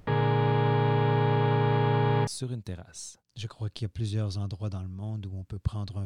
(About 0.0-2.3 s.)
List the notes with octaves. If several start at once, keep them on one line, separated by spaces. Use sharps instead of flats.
A#2 D3 G#3 G#4 A#4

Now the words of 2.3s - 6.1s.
sur une terrasse. Je crois qu'il y a plusieurs endroits dans le monde où on peut prendre un